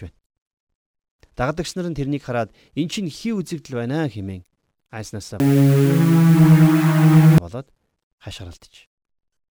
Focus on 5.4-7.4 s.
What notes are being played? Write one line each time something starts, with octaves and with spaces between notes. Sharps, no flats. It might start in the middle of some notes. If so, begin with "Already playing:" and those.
Already playing: C#3
E3
D#3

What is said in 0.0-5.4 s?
байна. Дагадагч нар нь тэрнийг хараад эн чинь хий үзэгдэл байна хэмээн айснаасаа